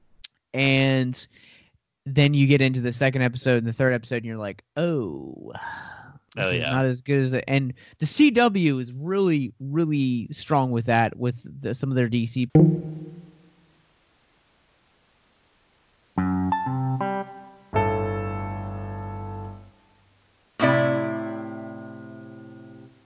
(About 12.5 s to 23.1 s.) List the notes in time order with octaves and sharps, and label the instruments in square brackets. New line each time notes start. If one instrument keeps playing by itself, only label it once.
[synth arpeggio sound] D#3 F3
[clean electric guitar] F#2
A5
C3
G3
[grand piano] G1 A2 A3 A4
[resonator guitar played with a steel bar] A2 C3 E4 D5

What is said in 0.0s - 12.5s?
and then you get into the second episode and the third episode and you're like, oh, Oh, yeah. not as good as it. And the CW is really, really strong with that, with the, some of their DC